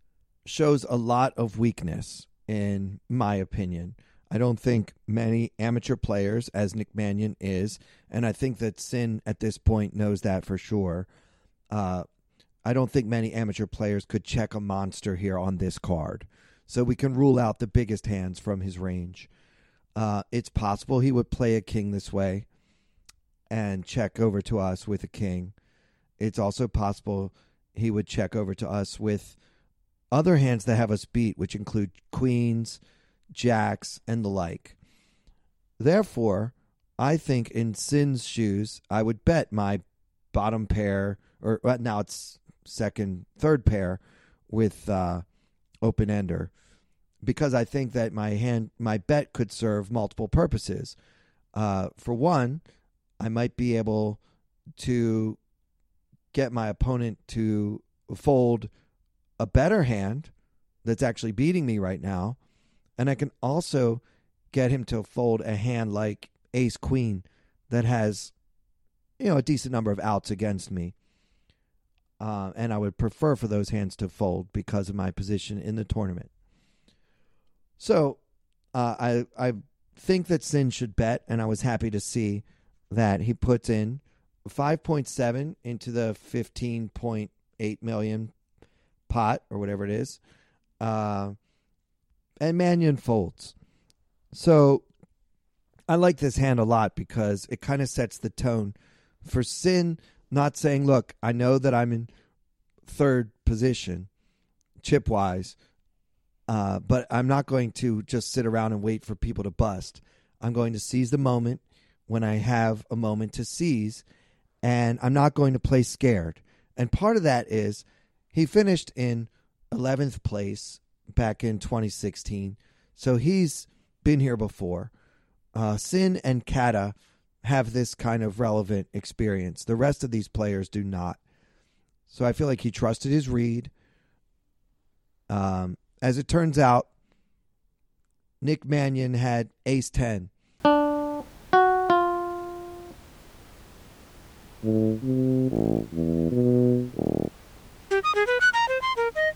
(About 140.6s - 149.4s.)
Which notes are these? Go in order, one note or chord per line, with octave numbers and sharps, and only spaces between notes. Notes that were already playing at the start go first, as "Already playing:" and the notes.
D4
F#4
F4
A2
C3
A1
E2
B2
D#1
G4
D#6
G#4
B4
F#6
A#5
C5
C6
A#4
D#5